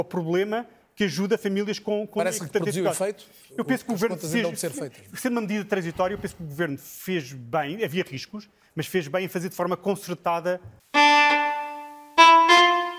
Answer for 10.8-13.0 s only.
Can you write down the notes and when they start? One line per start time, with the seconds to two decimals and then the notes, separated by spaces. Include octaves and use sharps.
10.94 D4
12.18 E4
12.48 F4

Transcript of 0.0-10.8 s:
problema que ajuda famílias com... com Parece que produziu efeito? Eu penso que o Governo fez, ser sendo uma medida transitória, eu penso que o Governo fez bem, havia riscos, mas fez bem em fazer de forma concertada